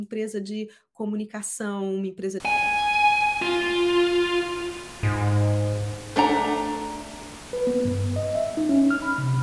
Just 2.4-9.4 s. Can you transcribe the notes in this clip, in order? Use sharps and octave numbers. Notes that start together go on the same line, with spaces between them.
G#5
F4
G#2
A3 D4 F#5 A#5
B4
B3
G2
D#5
E5
D#4
C#4
F6
B5
C3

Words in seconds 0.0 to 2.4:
empresa de comunicação, uma empresa